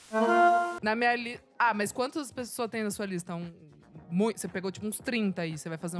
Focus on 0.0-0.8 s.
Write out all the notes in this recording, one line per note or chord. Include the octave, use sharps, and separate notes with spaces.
A3
A#3
F4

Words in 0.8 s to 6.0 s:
Na minha lista. Ah, mas quantas pessoas tem na sua lista? Um... Muito... Você pegou tipo uns 30 aí, você vai fazer um.